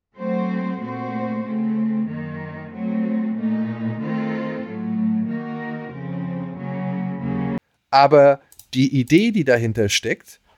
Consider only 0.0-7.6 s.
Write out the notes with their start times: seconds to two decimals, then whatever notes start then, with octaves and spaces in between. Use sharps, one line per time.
0.17 F#3 A3 C4 F#4 C5
0.81 A#2 A3 C4 F#4 C5
1.44 C#3 A3 C4
2.09 F#2 D#3 A#3
2.72 F#3 A3 C4
3.36 A#2 A3 D#4
4.00 D#3 A3 C4 F4 A4
4.63 A2 F#3 A3
5.27 D#3 A#3 D#4 F#4 A#4
5.91 F2 C#3 F3 C4
6.55 C#3 F#3 A#3
7.19 D#2 C#3 F#3 A#3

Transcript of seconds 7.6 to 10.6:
aber die Idee, die dahinter steckt,